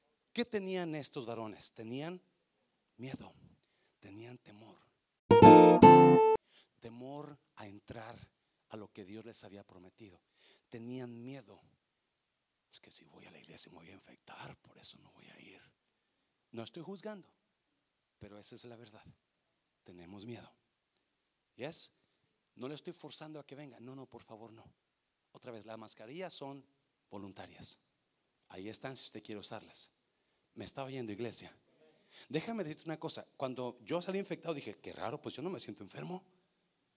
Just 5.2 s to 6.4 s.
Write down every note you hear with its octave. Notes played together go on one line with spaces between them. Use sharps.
A#4
F3 A#3 D#4 A4
D3 F3 C4 A4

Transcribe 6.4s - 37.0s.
temor a entrar a lo que Dios les había prometido tenían miedo. Es que si voy a la iglesia me voy a infectar, por eso no voy a ir. No estoy juzgando, pero esa es la verdad. Tenemos miedo. ¿Yes? No le estoy forzando a que venga. No, no, por favor, no. Otra vez, las mascarillas son voluntarias. Ahí están si usted quiere usarlas. Me estaba oyendo, iglesia. Déjame decirte una cosa. Cuando yo salí infectado, dije, qué raro, pues yo no me siento enfermo.